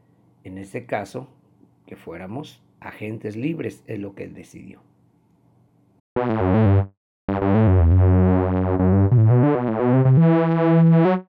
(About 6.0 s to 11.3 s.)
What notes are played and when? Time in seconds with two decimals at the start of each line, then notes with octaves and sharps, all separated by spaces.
6.16 B2
6.29 A2
6.41 F#2
6.54 A2
6.66 G2
7.29 G2
7.42 G2
7.55 A2
7.67 F#2
7.80 E2
7.92 F#2
8.79 F#2
8.92 G2
9.12 B2
9.18 A2
9.30 B2
9.43 D3
9.55 B2
9.68 A2
9.80 B2
9.93 C3
10.05 C3
10.17 E3
11.05 F#3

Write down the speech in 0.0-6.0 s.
En este caso, que fuéramos agentes libres es lo que Él decidió.